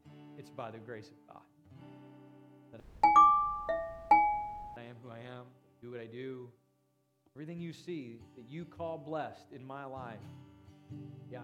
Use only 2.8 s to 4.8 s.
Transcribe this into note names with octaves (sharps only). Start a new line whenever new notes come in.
G#5
D6
E5
G#5